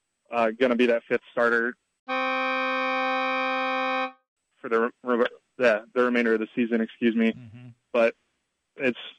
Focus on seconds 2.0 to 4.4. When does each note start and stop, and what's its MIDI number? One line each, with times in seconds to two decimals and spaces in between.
2.09 4.04 60
2.09 4.04 79
2.09 4.04 85
2.09 4.04 87